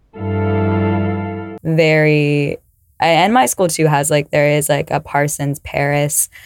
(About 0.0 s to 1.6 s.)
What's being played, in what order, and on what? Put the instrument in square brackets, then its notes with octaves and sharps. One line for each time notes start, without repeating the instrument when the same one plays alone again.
[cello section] G2 F3 E4 A4 F5